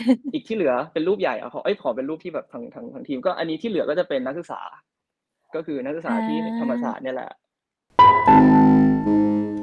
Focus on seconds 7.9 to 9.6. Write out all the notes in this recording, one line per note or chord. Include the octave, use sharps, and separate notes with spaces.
B5
G#1 A5
G#2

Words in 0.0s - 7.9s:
อีกที่เหลือเป็นรูปใหญ่อะขอเอ้ยขอเป็นรูปที่แบบทางทางทางทีม ก็อันนี้ที่เหลือก็จะเป็นนักศึกษาก็คือนักศึกษาที่อ่าธรรมศาสตร์เนี่ยแหละ